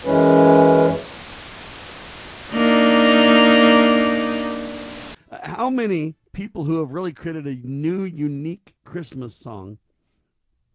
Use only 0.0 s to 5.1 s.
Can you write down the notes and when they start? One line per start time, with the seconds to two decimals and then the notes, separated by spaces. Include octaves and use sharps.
0.05 F#2 E3 G#3 C#4 B4
2.52 A#3 D4 D#4